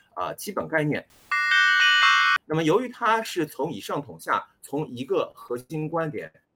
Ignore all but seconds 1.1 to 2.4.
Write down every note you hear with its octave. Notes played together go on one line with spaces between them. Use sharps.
D6 F#6 A#6 C7
D6 F#6 G6 A#6 C#7 G7
F#7
D6 A#6 D#7 F#7
C#6 D6 E6 F#6 G6 C7
G6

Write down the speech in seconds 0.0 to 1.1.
啊基本概念。